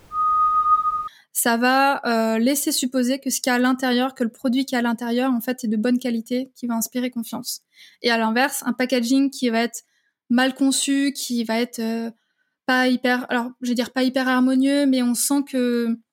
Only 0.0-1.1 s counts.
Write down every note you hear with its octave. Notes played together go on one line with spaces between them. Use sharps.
D#6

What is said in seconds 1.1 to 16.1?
ça va euh, laisser supposer que ce qu'il y a à l'intérieur, que le produit qui est à l'intérieur, en fait, est de bonne qualité, qui va inspirer confiance. Et à l'inverse, un packaging qui va être mal conçu, qui va être euh, pas hyper, alors je vais dire pas hyper harmonieux, mais on sent que